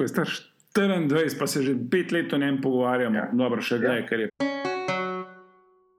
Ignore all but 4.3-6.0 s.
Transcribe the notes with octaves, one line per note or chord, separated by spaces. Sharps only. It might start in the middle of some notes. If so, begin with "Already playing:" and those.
C#4
F#4
F#3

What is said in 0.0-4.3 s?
je star 24, pa se že pet let o njem pogovarjamo. Ja. Dobro, še zdaj, ja. ker je